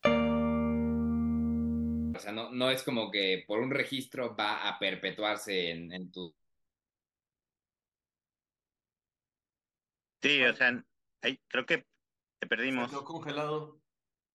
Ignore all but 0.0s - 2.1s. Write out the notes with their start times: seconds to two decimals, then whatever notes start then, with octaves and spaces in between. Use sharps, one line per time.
0.05 D#2 A#3 D5